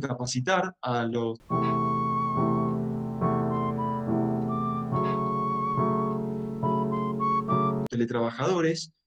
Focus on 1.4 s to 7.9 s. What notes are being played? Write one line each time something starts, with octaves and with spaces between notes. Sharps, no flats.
E2 C3 E3 A3 C#6
E2 C3 E3 A3
E2 C3 E3 A3 C#6
C6
B5
E2 C3 E3 A3
D6
C#3 F#3 A3 C#6
C#3 F#3 A3
C#3 F#3 A3 B5
C6
C#6
C#3 F#3 A3 D6